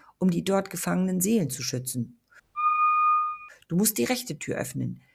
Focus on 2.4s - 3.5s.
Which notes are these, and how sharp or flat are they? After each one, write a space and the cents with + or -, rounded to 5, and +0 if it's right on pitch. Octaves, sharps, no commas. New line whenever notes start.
D#6 -25